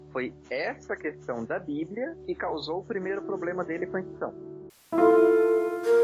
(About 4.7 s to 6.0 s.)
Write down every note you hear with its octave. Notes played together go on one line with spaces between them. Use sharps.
E4
F4 A4
A#4